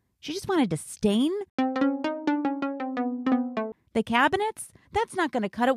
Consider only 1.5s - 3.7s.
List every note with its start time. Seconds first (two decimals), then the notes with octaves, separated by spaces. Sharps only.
1.59 C4
1.76 C4
1.81 C#4
2.04 D#4
2.27 D4
2.45 C#4
2.62 C#4
2.80 C4
2.97 B3
3.26 C4
3.32 B3
3.57 A3